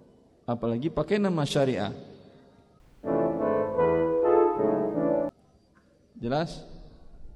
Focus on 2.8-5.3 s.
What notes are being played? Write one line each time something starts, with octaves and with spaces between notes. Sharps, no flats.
F2 C3 E3 A3 C#4 D4
G#1 G#3 A3 D4 B4 C5
E2 B4
D#4 F4 G#4 A4
A2 C#3 F#3 G#3 A3 D#4
E3 C#4 D4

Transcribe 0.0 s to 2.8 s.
Apalagi pakai nama syariah.